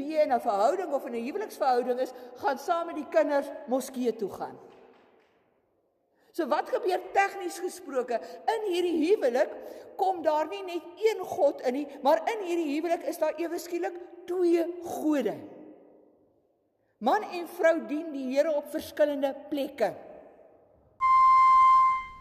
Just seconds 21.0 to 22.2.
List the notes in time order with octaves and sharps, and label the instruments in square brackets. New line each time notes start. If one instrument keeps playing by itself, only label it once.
[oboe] C6